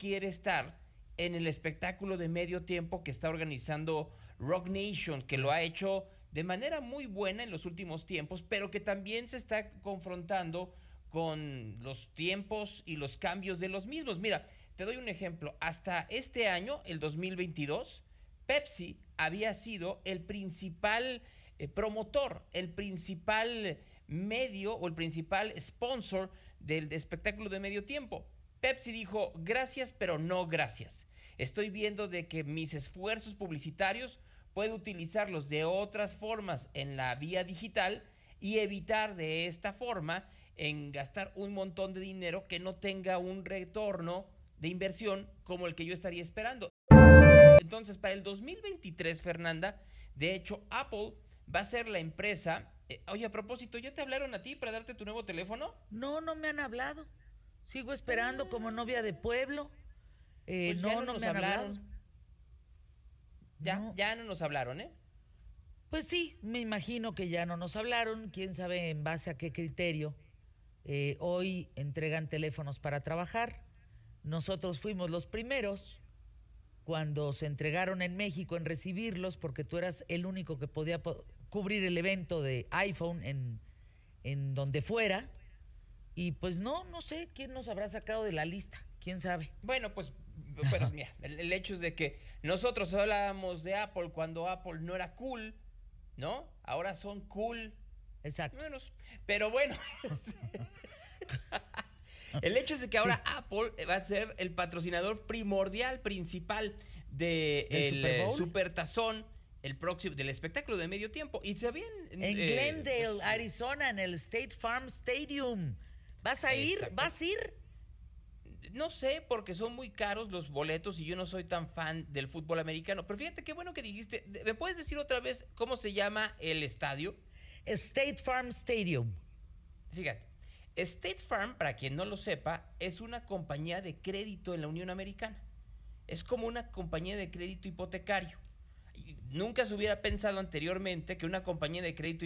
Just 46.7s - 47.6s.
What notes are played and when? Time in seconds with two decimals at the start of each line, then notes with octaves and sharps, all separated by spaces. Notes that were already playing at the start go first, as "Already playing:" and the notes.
46.91 E2 D3 A3 C5
47.21 D5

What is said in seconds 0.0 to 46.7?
quiere estar en el espectáculo de medio tiempo que está organizando Rock Nation, que lo ha hecho de manera muy buena en los últimos tiempos, pero que también se está confrontando con los tiempos y los cambios de los mismos. Mira, te doy un ejemplo. Hasta este año, el 2022, Pepsi había sido el principal eh, promotor, el principal medio o el principal sponsor del espectáculo de medio tiempo. Pepsi dijo, gracias, pero no gracias. Estoy viendo de que mis esfuerzos publicitarios puedo utilizarlos de otras formas en la vía digital y evitar de esta forma en gastar un montón de dinero que no tenga un retorno de inversión como el que yo estaría esperando.